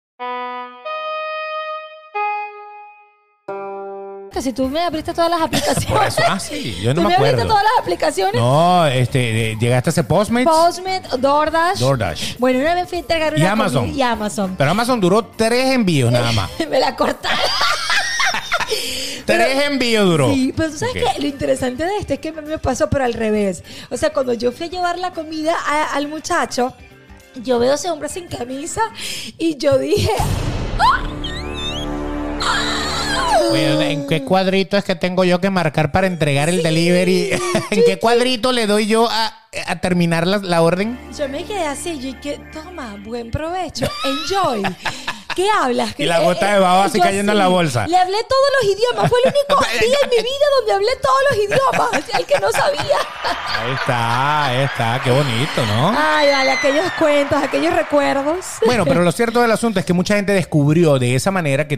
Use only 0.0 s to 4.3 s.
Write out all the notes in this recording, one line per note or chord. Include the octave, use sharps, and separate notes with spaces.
B3
D#5
G#4
G3